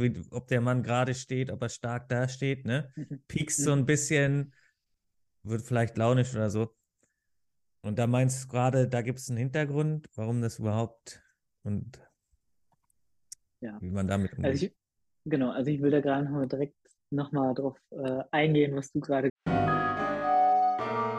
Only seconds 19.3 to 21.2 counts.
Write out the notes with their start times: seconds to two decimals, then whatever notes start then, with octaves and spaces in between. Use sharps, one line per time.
19.46 G#1 G2 B3 F#4 F5
19.67 F4 D#6 G#6
19.97 G#3 D4 G5
20.21 F#5
20.79 A#2 A3 A#3 D6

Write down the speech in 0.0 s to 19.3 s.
wie, ob der Mann gerade steht, ob er stark dasteht, ne? Piekst so ein bisschen, wird vielleicht launisch oder so. Und da meinst du gerade, da gibt es einen Hintergrund, warum das überhaupt und ja. wie man damit umgeht. Also ich, genau, also ich will da gerade noch direkt nochmal drauf äh, eingehen, was du gerade